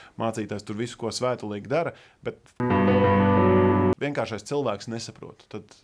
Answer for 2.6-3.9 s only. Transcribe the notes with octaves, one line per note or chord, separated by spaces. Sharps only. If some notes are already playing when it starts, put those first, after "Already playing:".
Already playing: B2
G2
B3
G2
D4
F#3
D4
F#3